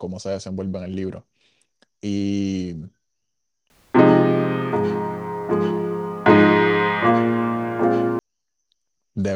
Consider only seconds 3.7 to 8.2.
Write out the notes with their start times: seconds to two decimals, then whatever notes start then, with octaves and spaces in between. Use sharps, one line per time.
3.94 C3 F3 G#3 D#4
4.72 G#2 F3 G#3
5.49 G#2 F3 G#3
6.26 G#2 F3 G#3 D#4
7.02 A#2 A#3 F4
7.79 A#2 G#3 C4 F4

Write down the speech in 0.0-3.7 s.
cómo se desenvuelve en el libro. Y